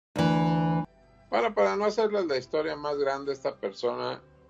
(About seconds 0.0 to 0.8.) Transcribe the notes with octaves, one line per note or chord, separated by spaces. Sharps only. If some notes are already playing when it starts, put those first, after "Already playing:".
D2 E3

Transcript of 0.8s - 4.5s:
Bueno, para no hacerles la historia más grande, esta persona